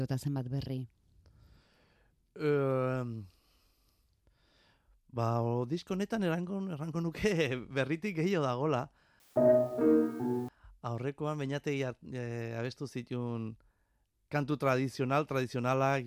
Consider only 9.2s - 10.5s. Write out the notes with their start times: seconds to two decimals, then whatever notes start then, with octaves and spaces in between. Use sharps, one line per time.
9.36 B2 D#5
9.78 A#3 D#4
10.19 B2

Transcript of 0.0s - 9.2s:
eta zenbat berri? Um, ba, o, disko honetan erango, erango nuke berritik gehiago dagola.